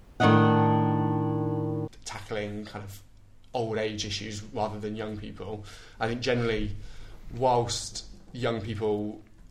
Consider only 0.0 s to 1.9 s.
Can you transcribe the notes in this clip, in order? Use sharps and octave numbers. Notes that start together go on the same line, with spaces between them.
A2 D#3 B3 D4 D#5 F#5